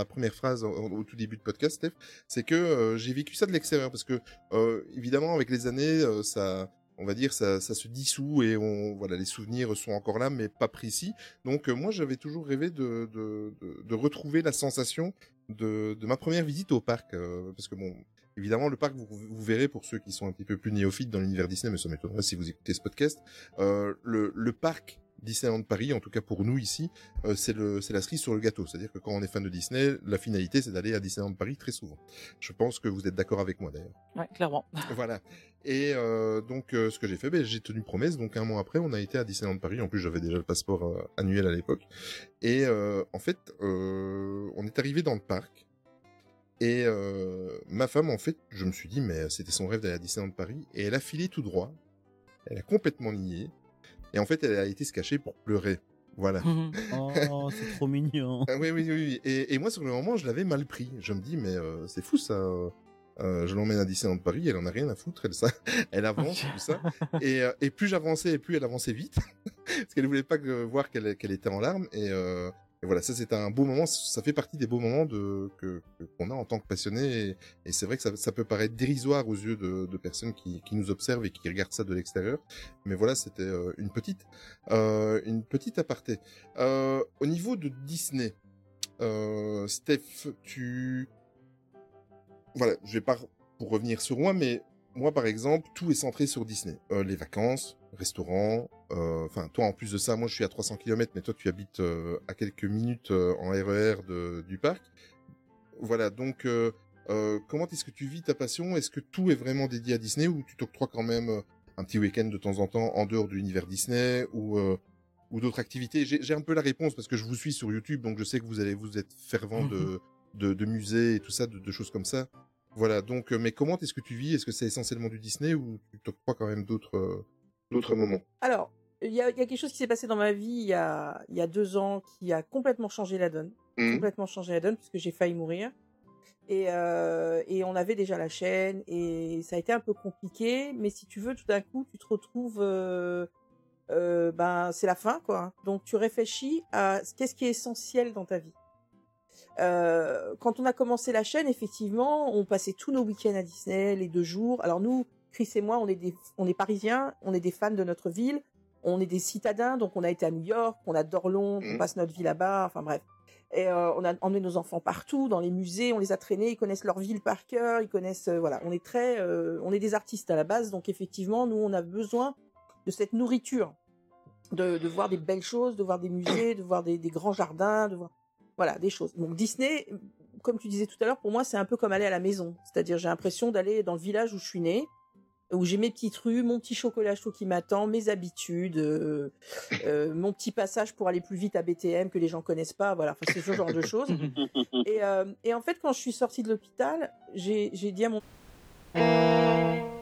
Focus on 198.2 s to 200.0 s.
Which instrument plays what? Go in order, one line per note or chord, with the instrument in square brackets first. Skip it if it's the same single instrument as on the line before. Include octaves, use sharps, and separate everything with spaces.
[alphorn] E3 [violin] A#3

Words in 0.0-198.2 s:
la première phrase au, au tout début de podcast, Steph, c'est que euh, j'ai vécu ça de l'extérieur parce que euh, évidemment avec les années, euh, ça, on va dire, ça, ça se dissout et on, voilà, les souvenirs sont encore là, mais pas précis. Donc euh, moi, j'avais toujours rêvé de, de, de, de retrouver la sensation de, de ma première visite au parc, euh, parce que bon, évidemment, le parc, vous, vous verrez pour ceux qui sont un petit peu plus néophytes dans l'univers Disney, mais ça m'étonnerait si vous écoutez ce podcast, euh, le, le parc Disneyland Paris, en tout cas pour nous ici, euh, c'est le c'est la cerise sur le gâteau. C'est-à-dire que quand on est fan de Disney, la finalité c'est d'aller à Disneyland Paris très souvent. Je pense que vous êtes d'accord avec moi d'ailleurs. Ouais, clairement. voilà. Et euh, donc euh, ce que j'ai fait, ben, j'ai tenu promesse. Donc un mois après, on a été à Disneyland Paris. En plus, j'avais déjà le passeport euh, annuel à l'époque. Et euh, en fait, euh, on est arrivé dans le parc. Et euh, ma femme, en fait, je me suis dit, mais c'était son rêve d'aller à Disneyland Paris. Et elle a filé tout droit. Elle a complètement nié. Et en fait, elle a été se cacher pour pleurer. Voilà. Oh, c'est trop mignon. Ah oui, oui, oui, oui. Et, et moi, sur le moment, je l'avais mal pris. Je me dis, mais euh, c'est fou ça. Euh, je l'emmène à Disneyland Paris, elle en a rien à foutre, elle ça, elle avance tout ça. Et, euh, et plus j'avançais, et plus elle avançait vite, parce qu'elle voulait pas que, voir qu'elle qu'elle était en larmes. Et, euh, et voilà, ça c'est un beau moment. Ça fait partie des beaux moments que qu'on a en tant que passionné. Et, et c'est vrai que ça, ça peut paraître dérisoire aux yeux de, de personnes qui, qui nous observent et qui regardent ça de l'extérieur. Mais voilà, c'était euh, une petite euh, une petite aparté. Euh, au niveau de Disney, euh, Steph, tu... Voilà, je vais pas pour revenir sur moi, mais moi, par exemple, tout est centré sur Disney. Euh, les vacances, restaurants, euh, enfin, toi, en plus de ça, moi, je suis à 300 km, mais toi, tu habites euh, à quelques minutes euh, en RER de, du parc. Voilà, donc, euh, euh, comment est-ce que tu vis ta passion? Est-ce que tout est vraiment dédié à Disney ou tu t'octroies quand même un petit week-end de temps en temps en dehors de l'univers Disney ou euh, ou d'autres activités? J'ai un peu la réponse parce que je vous suis sur YouTube, donc je sais que vous allez vous êtes fervent de, de de musées et tout ça, de, de choses comme ça. Voilà, donc, euh, mais comment est-ce que tu vis? Est-ce que c'est essentiellement du Disney ou tu t'octroies quand même d'autres euh, d'autres moments? Alors, il y a, y a quelque chose qui s'est passé dans ma vie il y a, il y a deux ans qui a complètement changé la donne. Mhm. Complètement changé la donne puisque j'ai failli mourir. Et, euh, et on avait déjà la chaîne et ça a été un peu compliqué. Mais si tu veux, tout d'un coup, tu te retrouves... euh, euh, ben, c'est la fin, quoi. Donc, tu réfléchis à qu'est-ce qui est essentiel dans ta vie. Euh, quand on a commencé la chaîne, effectivement, on passait tous nos week-ends à Disney, les deux jours. Alors nous, Chris et moi, on est des, on est parisiens, on est des fans de notre ville. on est des citadins, donc on a été à New York, on adore Londres, on Mhm. passe notre vie là-bas, enfin bref. Et euh, on a emmené nos enfants partout, dans les musées, on les a traînés, ils connaissent leur ville par cœur, ils connaissent, euh, voilà, on est très, euh, on est des artistes à la base, donc effectivement, nous, on a besoin de cette nourriture, de, de voir des belles choses, de voir des musées, de voir des, des grands jardins, de voir, voilà, des choses. Donc Disney, comme tu disais tout à l'heure, pour moi, c'est un peu comme aller à la maison, c'est-à-dire j'ai l'impression d'aller dans le village où je suis née, où j'ai mes petites rues, mon petit chocolat chaud qui m'attend, mes habitudes, euh, euh, mon petit passage pour aller plus vite à BTM que les gens connaissent pas, voilà, enfin c'est ce genre de choses. Et, euh, et en fait, quand je suis sortie de l'hôpital, j'ai dit à mon